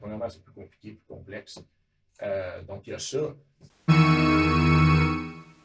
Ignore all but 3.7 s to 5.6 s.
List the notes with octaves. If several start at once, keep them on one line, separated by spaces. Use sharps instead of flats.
E2 D#3 C#6 E6 C#7 D#7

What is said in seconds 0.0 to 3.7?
Premièrement, c'est plus compliqué, plus complexe. Euh, donc, il y a ça.